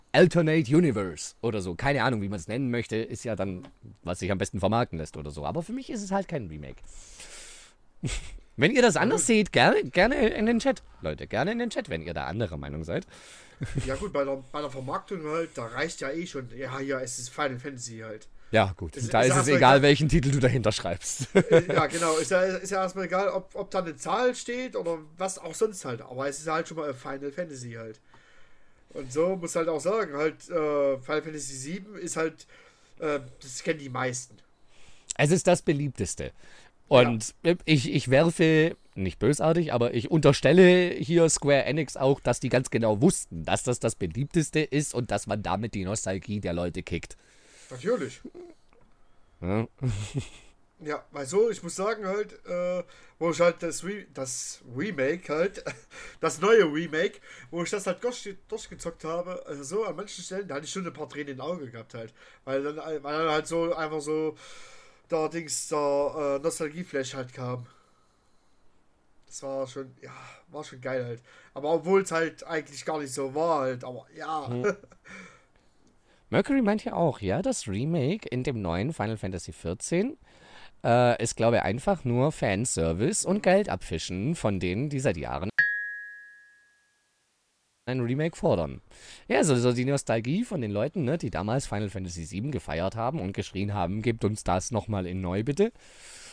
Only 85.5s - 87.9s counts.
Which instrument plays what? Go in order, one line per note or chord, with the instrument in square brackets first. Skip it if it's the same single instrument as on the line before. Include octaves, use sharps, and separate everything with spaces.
[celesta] G#6 A#6